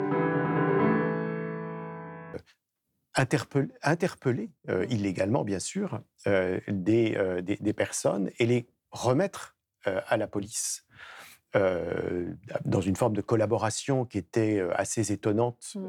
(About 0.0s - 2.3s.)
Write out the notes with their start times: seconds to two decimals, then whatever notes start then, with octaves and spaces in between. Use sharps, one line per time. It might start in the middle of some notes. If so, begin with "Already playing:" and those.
Already playing: D3 G3
0.11 E3
0.34 D3
0.45 E3
0.56 D3 G3
0.68 D3 G3
0.79 E3 A3